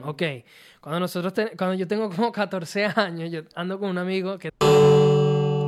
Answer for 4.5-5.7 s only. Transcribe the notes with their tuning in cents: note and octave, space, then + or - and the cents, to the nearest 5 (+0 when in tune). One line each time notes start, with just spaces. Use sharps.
D3 -15 F#3 +45